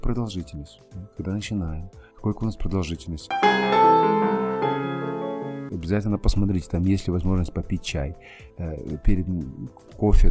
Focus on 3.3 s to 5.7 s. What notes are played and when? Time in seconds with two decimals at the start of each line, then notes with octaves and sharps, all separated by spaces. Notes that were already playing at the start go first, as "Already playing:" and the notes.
3.31 G5
3.42 C2 G#4 G#5
3.63 C3
3.72 A4 A5
3.83 E3
4.03 G#3
4.22 C2
4.42 C3
4.62 C#3 G#4 G#5
4.82 F3
5.02 A3
5.21 C#4
5.42 C#3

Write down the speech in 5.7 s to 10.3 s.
Обязательно посмотрите, там есть ли возможность попить чай, э, перед кофе